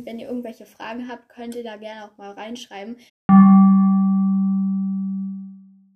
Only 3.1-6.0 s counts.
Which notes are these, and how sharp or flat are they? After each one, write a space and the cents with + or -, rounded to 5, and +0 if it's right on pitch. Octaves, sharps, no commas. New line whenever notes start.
G3 -20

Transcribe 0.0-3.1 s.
Wenn ihr irgendwelche Fragen habt, könnt ihr da gerne auch mal reinschreiben.